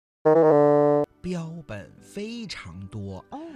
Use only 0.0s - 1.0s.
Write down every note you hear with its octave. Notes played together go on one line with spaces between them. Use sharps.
D#3
E3
D#3
D3